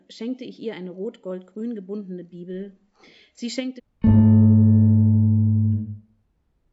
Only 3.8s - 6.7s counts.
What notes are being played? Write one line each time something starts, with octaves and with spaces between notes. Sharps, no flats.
G#2 A3